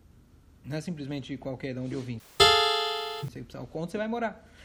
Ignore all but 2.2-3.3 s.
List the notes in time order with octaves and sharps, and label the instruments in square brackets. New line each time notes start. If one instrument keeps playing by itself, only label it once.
[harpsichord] G#4 A4 F5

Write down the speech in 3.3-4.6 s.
Você precisa, onde você vai morar.